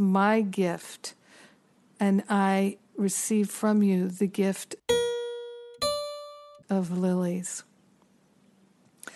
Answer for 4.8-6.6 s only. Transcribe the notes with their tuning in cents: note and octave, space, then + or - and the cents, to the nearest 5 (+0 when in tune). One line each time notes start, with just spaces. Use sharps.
A#4 +40
D5 -5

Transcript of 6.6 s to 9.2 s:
of lilies.